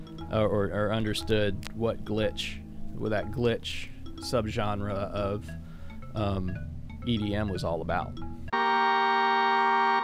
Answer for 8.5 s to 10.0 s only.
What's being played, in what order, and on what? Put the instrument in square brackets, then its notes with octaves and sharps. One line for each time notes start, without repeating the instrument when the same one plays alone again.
[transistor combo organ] A#3 G4 A#5 C#6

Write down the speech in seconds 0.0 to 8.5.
or, or understood what glitch with that glitch subgenre of um, EDM was all about.